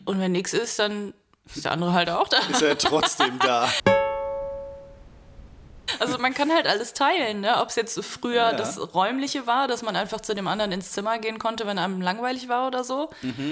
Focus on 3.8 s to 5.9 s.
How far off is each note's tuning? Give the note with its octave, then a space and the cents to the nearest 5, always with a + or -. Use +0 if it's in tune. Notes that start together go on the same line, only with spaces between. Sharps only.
A4 +0 C#5 +0